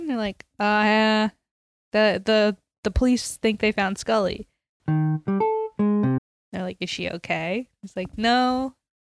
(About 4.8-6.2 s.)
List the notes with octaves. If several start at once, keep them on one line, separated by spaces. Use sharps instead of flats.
D#3
G3
A4
G#3
C3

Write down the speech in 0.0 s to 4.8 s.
And they're like, uh the the the police think they found Scully.